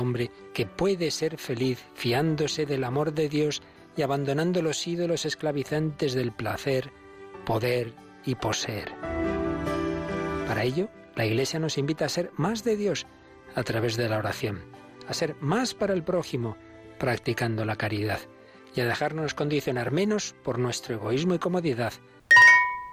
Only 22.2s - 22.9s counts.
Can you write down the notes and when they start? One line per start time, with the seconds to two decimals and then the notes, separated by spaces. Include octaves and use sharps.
22.31 A#6
22.36 B5
22.42 A#6
22.48 C#7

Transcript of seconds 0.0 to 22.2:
hombre que puede ser feliz fiándose del amor de Dios y abandonando los ídolos esclavizantes del placer, poder y poseer. Para ello, la Iglesia nos invita a ser más de Dios a través de la oración a ser más para el prójimo, practicando la caridad, y a dejarnos condicionar menos por nuestro egoísmo y comodidad